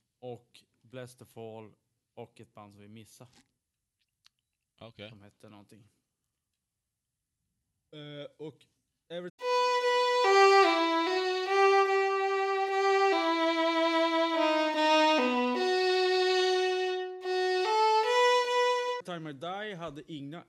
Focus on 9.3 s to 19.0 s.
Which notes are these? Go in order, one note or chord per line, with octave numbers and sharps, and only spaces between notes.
B4
B4
G4
E4
F#4
G4
G4
G4
E4
D#4
D#4
B3
F#4
F#4
A4
B4
B4